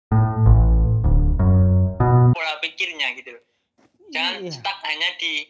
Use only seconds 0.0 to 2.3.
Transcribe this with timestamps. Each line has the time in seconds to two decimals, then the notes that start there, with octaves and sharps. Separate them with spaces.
0.12 A2
0.46 A1
1.04 D1
1.39 F#2
2.00 B2